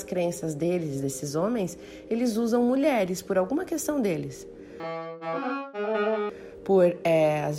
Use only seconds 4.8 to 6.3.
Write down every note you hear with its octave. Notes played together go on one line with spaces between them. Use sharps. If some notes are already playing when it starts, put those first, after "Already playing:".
Already playing: E3
E3
C#4
B3
C#4
G#3
A3
G#3
A3
G#3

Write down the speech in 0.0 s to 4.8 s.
crenças deles, desses homens, eles usam mulheres por alguma questão deles.